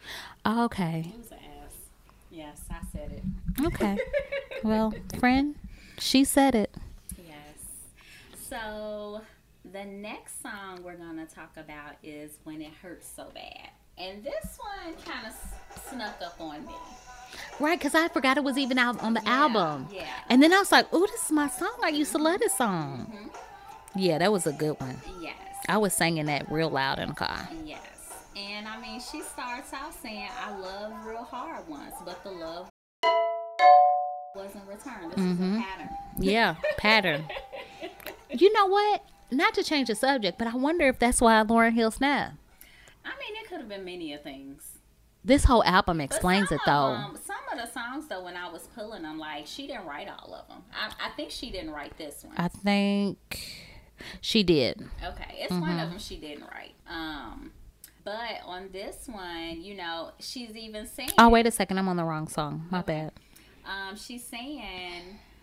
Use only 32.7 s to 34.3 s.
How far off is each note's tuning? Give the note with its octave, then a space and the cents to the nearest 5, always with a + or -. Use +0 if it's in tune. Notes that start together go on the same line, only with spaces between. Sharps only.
A4 -5 E5 +40 B5 +0
D5 -15 F#5 -25 C6 +0